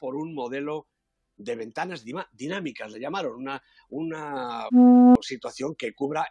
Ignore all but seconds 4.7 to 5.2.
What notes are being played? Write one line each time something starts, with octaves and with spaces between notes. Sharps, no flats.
B3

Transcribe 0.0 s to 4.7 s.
por un modelo de ventanas dinámicas, le llamaron, una, una